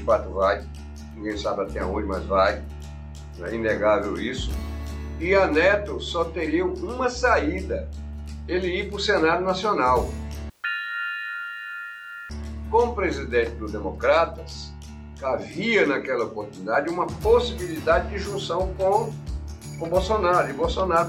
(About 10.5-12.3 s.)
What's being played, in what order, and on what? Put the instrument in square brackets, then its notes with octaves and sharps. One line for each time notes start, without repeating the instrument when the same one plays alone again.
[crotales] F6 F#6 A6 A#6 D#7 F7